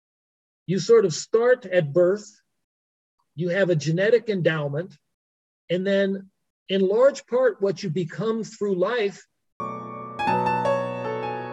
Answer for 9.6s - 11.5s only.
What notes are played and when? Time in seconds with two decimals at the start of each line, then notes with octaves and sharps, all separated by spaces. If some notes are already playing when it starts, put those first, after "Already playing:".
Already playing: B2 F#3 A3 C#6 D6
10.19 G#5
10.27 B2 F#3 B3 A5
10.46 A5
10.65 C#5
11.05 A4
11.23 G#5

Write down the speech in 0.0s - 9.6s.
you sort of start at birth, you have a genetic endowment, and then in large part, what you become through life